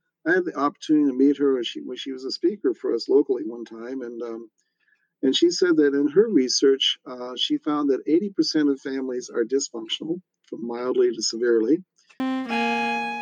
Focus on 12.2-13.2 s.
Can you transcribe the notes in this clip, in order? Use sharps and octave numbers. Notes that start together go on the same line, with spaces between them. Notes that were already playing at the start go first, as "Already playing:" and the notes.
Already playing: C4
A#3 G#5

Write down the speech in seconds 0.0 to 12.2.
I had the opportunity to meet her when she when she was a speaker for us locally one time, and um, and she said that in her research, uh, she found that 80% of families are dysfunctional, from mildly to severely.